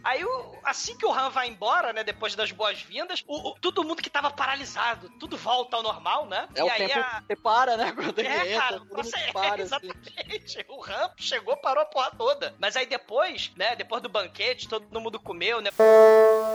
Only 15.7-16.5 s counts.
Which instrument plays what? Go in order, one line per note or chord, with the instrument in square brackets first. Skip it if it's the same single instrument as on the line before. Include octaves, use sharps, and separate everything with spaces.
[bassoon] A3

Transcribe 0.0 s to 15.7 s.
Aí, o- assim que o Han vai embora, né? Depois das boas-vindas, o- o- todo mundo que tava paralisado, tudo volta ao normal, né? É e o aí tempo a... que para, né? Quando ele É, entra, cara, você, para. é, assim. exatamente. O Ramp chegou, parou a porra toda. Mas aí depois, né, depois do banquete, todo mundo comeu, né?